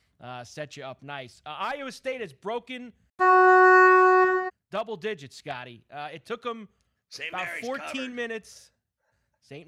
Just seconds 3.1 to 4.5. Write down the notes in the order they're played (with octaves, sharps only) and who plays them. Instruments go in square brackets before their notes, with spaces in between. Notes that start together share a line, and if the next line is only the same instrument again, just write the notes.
[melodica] F#4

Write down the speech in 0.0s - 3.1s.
Uh, set you up nice. Uh, Iowa State has broken